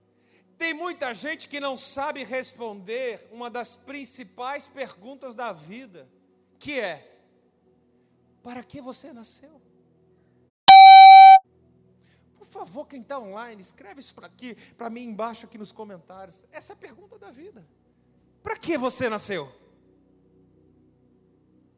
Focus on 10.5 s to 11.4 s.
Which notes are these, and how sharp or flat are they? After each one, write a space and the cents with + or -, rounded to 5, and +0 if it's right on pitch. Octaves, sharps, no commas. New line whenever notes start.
G5 -30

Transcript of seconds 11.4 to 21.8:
Por favor, quem está online, escreve isso para aqui, para mim embaixo aqui nos comentários. Essa é a pergunta da vida. Para que você nasceu?